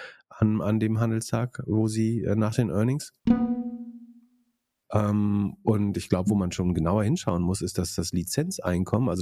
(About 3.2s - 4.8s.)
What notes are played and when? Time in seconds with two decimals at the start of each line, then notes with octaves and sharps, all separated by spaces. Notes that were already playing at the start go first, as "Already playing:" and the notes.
3.27 A#3 B3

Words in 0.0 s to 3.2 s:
an, an dem Handelstag, wo sie äh, nach den Earnings.